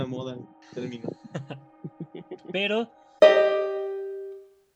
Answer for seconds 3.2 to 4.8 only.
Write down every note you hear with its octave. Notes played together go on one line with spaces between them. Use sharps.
G4 D#5